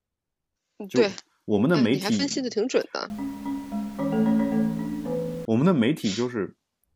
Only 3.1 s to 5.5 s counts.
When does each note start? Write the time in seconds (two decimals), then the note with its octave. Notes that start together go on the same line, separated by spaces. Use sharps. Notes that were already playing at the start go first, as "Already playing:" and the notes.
Already playing: G#3
3.19 C#4
3.46 C#4
3.72 G#3
3.99 E3 C#4 C#5
4.12 A3 A4
4.26 A3 C#4 C#5
4.39 C#4 C#5
4.52 E3 A3 A4
4.79 D4
5.05 E3 B3 B4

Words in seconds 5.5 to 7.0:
我们的媒体就是